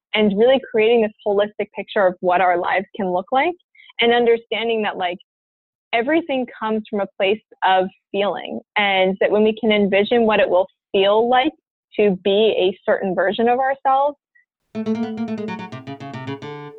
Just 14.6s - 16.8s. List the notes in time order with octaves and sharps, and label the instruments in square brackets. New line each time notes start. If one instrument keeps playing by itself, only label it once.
[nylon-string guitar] A3
A3
A#3
B3
A#3
A3
G#3
F#3
F#3
C3
C#3
C#3
C3
C#3
D3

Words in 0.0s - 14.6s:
And really creating this holistic picture of what our lives can look like and understanding that like everything comes from a place of feeling and that when we can envision what it will feel like to be a certain version of ourselves,